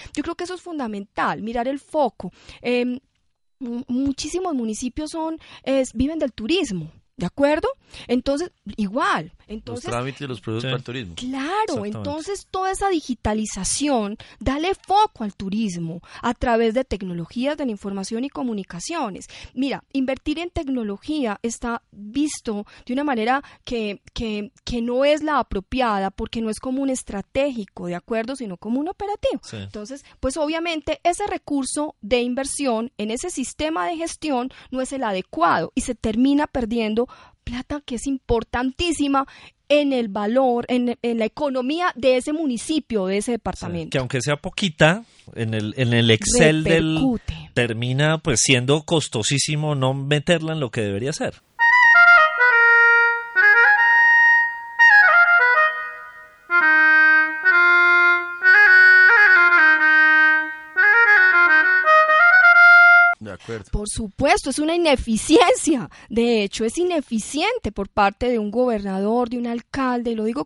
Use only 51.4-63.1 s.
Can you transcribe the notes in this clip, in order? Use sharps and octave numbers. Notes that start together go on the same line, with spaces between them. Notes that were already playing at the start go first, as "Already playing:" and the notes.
A#5
B5
A#5
F5
F5
D#5
B4
A#4
F#4
G#4
A#4
G#5
A#5
A#5
G#5
F#5
D#5
F5
F5
B4
D#5
F4
D#4
F#4
F4
F#4
G#4
F#4
A#4
G#4
F#4
F4
F4
D#4
D#4
F#4
G#4
A#4
G#4
F#4
F4
D#4
F#4
D#5
D#5
F5
F#5
F5
F5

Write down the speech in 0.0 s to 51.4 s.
Yo creo que eso es fundamental, mirar el foco. Mu- muchísimos municipios son, es, viven del turismo. ¿De acuerdo? Entonces, igual. Los Entonces, trámites de los productos Sí. para el turismo. Claro, entonces toda esa digitalización, dale foco al turismo a través de tecnologías de la información y comunicaciones. Mira, invertir en tecnología está visto de una manera que, que, que no es la apropiada porque no es como un estratégico, ¿de acuerdo? Sino como un operativo. Sí. Entonces, pues obviamente ese recurso de inversión en ese sistema de gestión no es el adecuado y se termina perdiendo plata que es importantísima en el valor, en, en la economía de ese municipio, de ese departamento. Que aunque sea poquita, en el, en el Excel del. Termina pues siendo costosísimo no meterla en lo que debería ser.